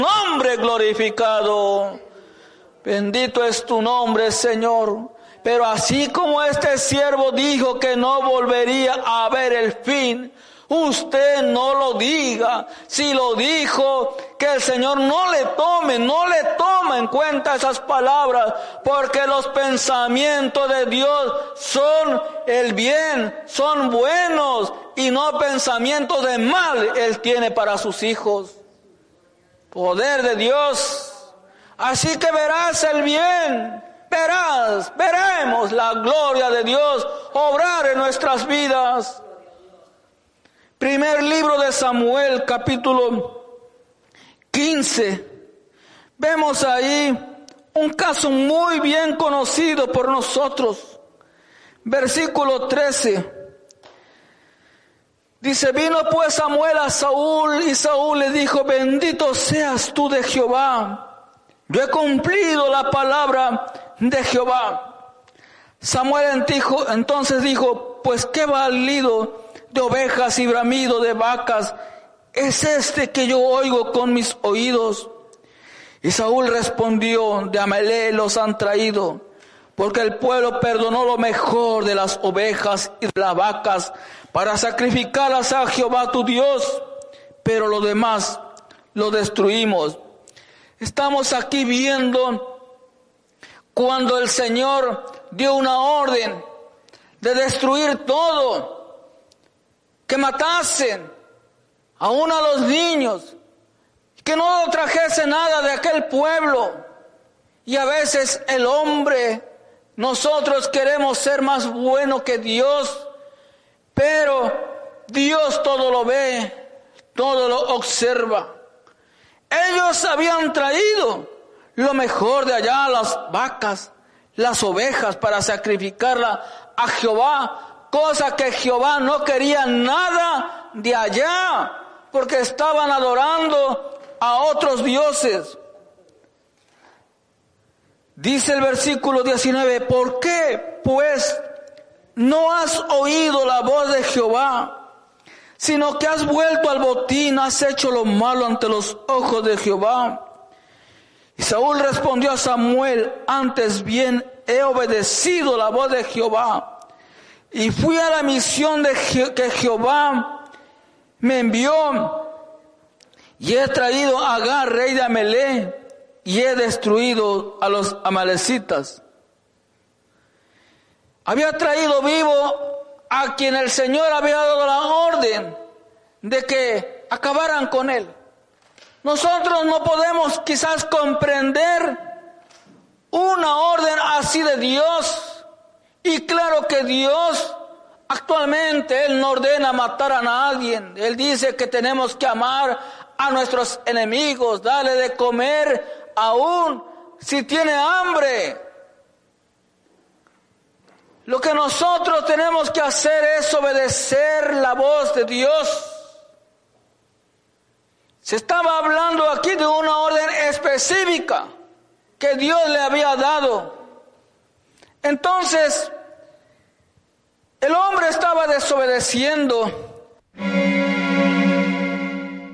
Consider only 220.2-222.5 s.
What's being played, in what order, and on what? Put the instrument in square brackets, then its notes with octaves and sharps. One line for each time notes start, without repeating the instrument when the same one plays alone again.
[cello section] F#3 G3 C#4 B4 C#5 F5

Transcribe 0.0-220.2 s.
nombre glorificado. Bendito es tu nombre, Señor. Pero así como este siervo dijo que no volvería a ver el fin, Usted no lo diga. Si lo dijo, que el Señor no le tome, no le toma en cuenta esas palabras, porque los pensamientos de Dios son el bien, son buenos y no pensamientos de mal Él tiene para sus hijos. Poder de Dios. Así que verás el bien, verás, veremos la gloria de Dios obrar en nuestras vidas. Primer libro de Samuel, capítulo 15. Vemos ahí un caso muy bien conocido por nosotros. Versículo 13. Dice, vino pues Samuel a Saúl y Saúl le dijo, bendito seas tú de Jehová. Yo he cumplido la palabra de Jehová. Samuel entonces dijo, pues qué valido de ovejas y bramido de vacas es este que yo oigo con mis oídos. Y Saúl respondió, de Amelé los han traído, porque el pueblo perdonó lo mejor de las ovejas y de las vacas para sacrificarlas a Jehová tu Dios, pero lo demás lo destruimos. Estamos aquí viendo cuando el Señor dio una orden de destruir todo que matasen aún a los niños, que no trajese nada de aquel pueblo. Y a veces el hombre, nosotros queremos ser más bueno que Dios, pero Dios todo lo ve, todo lo observa. Ellos habían traído lo mejor de allá, las vacas, las ovejas, para sacrificarla a Jehová, cosa que Jehová no quería nada de allá, porque estaban adorando a otros dioses. Dice el versículo 19, ¿por qué pues no has oído la voz de Jehová? sino que has vuelto al botín, has hecho lo malo ante los ojos de Jehová. Y Saúl respondió a Samuel, antes bien he obedecido la voz de Jehová y fui a la misión de que Jehová me envió. Y he traído a Agar, rey de Amelé, y he destruido a los amalecitas. Había traído vivo a quien el Señor había dado la orden de que acabaran con él. Nosotros no podemos quizás comprender una orden así de Dios y claro que Dios actualmente Él no ordena matar a nadie. Él dice que tenemos que amar a nuestros enemigos, darle de comer aún si tiene hambre. Lo que nosotros tenemos que hacer es obedecer la voz de Dios. Se estaba hablando aquí de una orden específica que Dios le había dado. Entonces, el hombre estaba desobedeciendo